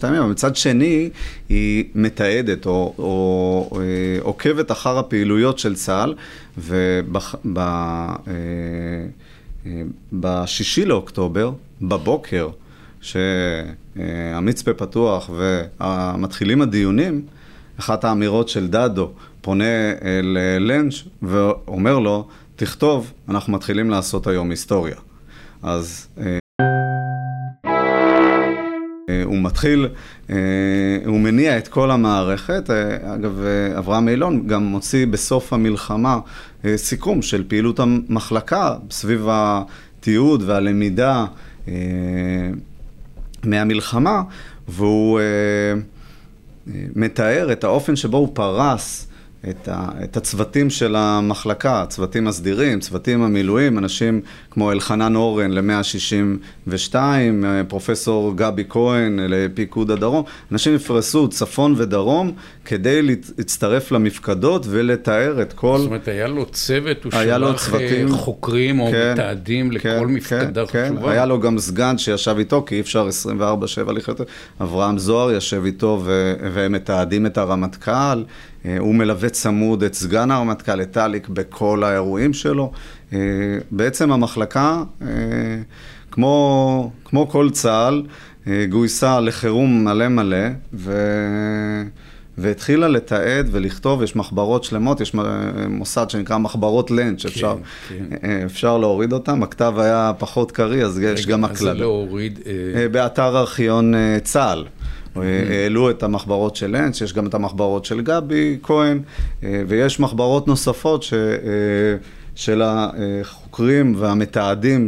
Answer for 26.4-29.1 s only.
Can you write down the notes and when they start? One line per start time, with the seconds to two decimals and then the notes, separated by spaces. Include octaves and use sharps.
26.59 C3 F#5 G6
27.67 C2 E4 G#5 B5